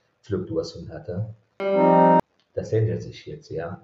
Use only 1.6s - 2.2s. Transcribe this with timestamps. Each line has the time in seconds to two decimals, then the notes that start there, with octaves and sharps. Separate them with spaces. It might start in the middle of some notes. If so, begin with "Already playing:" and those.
Already playing: G3
1.73 F3 C4 D#4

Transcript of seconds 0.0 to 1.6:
Fluktuation hatte.